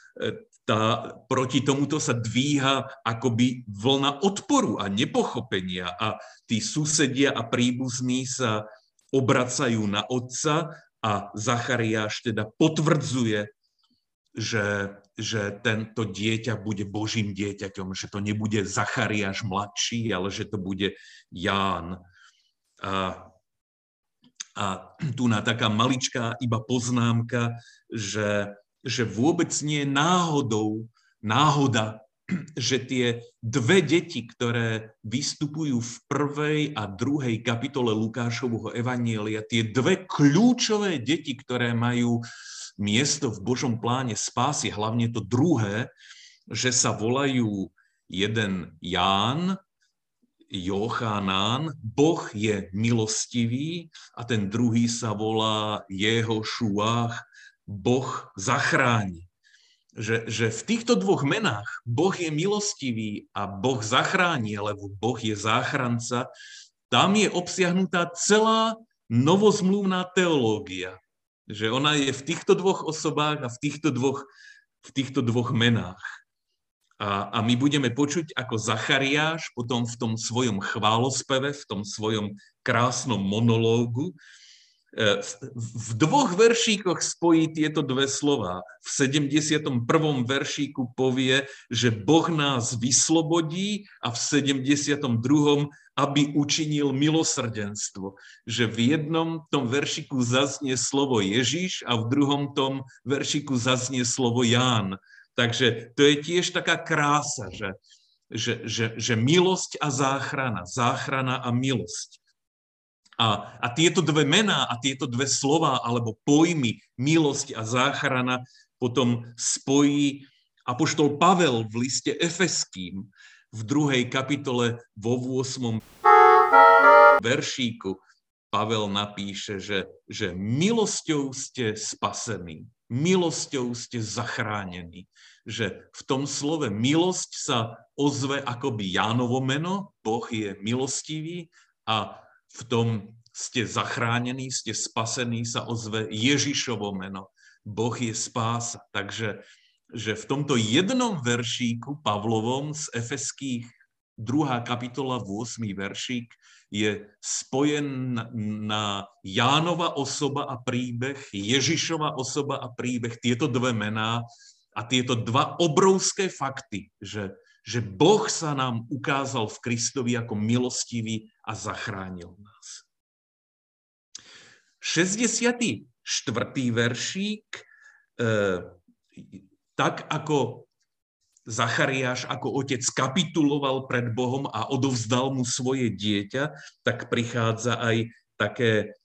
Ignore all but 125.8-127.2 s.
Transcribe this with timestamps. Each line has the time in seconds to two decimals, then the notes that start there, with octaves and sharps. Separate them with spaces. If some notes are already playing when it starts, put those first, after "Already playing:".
126.04 F#4 G#4 A4
126.52 C#4 A#4 E5
126.83 C#4 G#4 A#4 D5